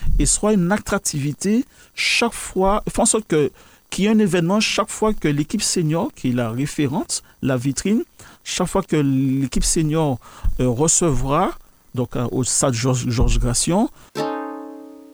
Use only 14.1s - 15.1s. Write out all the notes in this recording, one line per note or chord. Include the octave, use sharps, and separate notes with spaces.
C#4 D#4 A4 C5